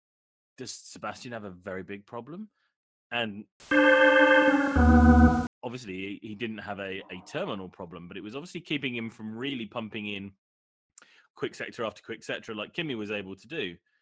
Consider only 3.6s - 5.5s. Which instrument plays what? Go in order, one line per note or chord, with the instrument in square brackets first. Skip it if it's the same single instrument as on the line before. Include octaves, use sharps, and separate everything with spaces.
[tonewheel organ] D4 C5
C#4
D#2 B3